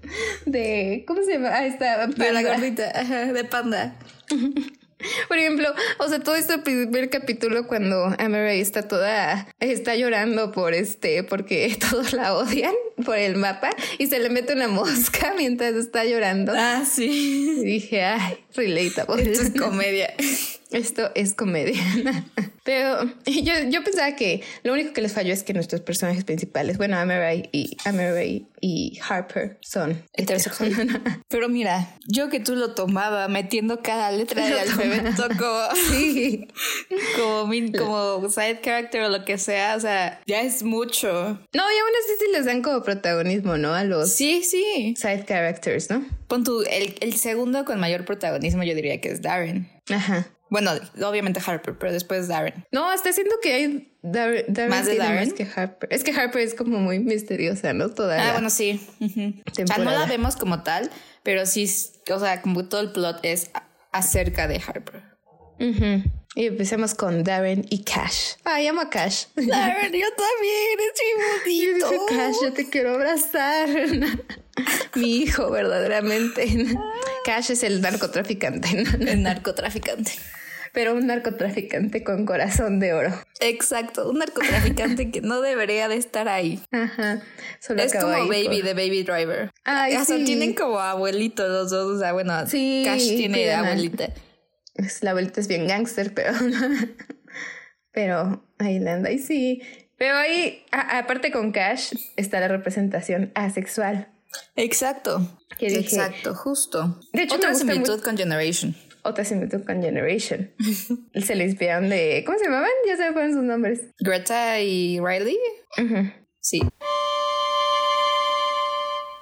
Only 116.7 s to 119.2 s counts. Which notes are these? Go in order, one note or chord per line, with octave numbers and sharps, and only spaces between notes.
D5 C6